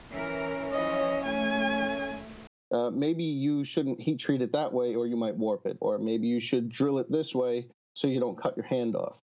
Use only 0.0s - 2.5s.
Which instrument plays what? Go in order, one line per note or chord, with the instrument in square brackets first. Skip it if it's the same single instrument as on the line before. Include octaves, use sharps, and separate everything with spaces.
[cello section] E3 A#4 [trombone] C#4
[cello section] E3 F3 [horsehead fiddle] C#5 D#5
[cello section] A3 [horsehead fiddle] G#5